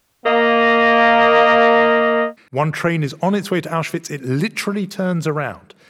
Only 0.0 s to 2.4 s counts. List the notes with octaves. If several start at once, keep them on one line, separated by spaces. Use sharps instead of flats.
A#3 D#5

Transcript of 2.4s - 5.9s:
One train is on its way to Auschwitz. It literally turns around.